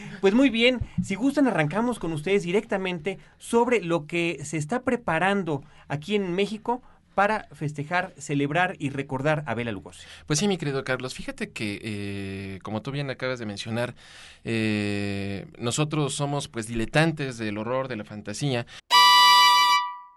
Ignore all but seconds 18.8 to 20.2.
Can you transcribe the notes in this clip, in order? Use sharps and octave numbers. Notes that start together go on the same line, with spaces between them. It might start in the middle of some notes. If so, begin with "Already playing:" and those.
B5 D6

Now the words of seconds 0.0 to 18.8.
pues muy bien, si gustan arrancamos con ustedes directamente sobre lo que se está preparando aquí en México para festejar, celebrar y recordar a Bela Lugosi. Pues sí, mi querido Carlos, fíjate que, eh, como tú bien acabas de mencionar, eh, nosotros somos pues diletantes del horror, de la fantasía,